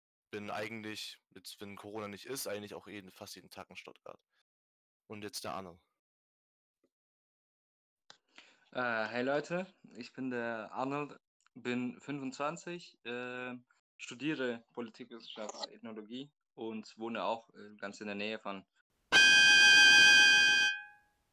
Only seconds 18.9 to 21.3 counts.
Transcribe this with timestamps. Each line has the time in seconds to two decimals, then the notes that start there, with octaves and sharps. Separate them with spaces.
19.13 G#5 G6